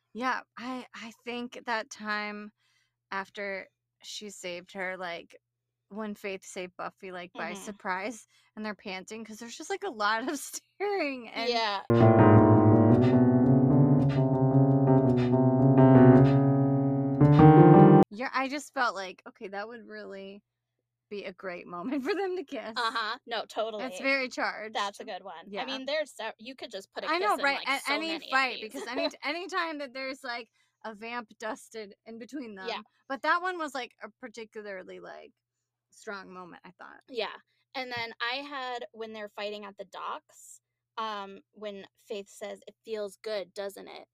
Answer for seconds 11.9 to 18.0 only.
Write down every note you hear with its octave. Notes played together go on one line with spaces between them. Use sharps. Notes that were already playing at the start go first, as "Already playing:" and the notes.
Already playing: A#2
A2
G#2
G#2
A2
A#2
B2
C3
B2
C#3
D3
C#3
C3
C3
C#3
C3
C3
B2
C3
C#3
C3
B2
C#3
D3
D#3
F3
G3